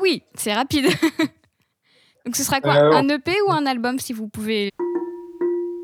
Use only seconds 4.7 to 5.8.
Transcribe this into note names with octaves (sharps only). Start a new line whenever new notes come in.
F4
E4
F4